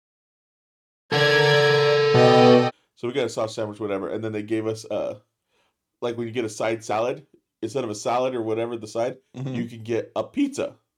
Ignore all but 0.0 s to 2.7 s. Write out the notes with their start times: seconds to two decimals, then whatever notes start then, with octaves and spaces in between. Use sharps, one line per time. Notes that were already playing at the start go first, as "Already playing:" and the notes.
1.13 A4 A#4 D5 F#5 G#6
2.14 B2 D5 D#5 G5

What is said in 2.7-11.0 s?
So we got a sausage sandwich, whatever, and then they gave us uh like when you get a side salad instead of a salad or whatever the side, Mhm. you can get a pizza.